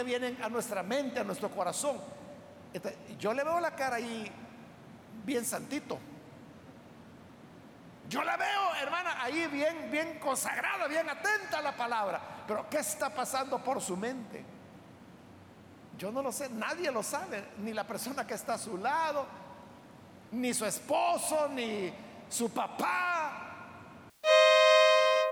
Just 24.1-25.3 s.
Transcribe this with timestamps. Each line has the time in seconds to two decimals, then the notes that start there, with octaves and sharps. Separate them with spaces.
24.25 C5 D#5